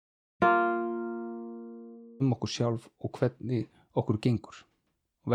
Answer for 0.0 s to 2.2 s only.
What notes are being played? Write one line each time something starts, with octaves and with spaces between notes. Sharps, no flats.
A#3 F4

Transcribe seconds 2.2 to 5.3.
um okkur sjálf og hvernig okkur gengur. Og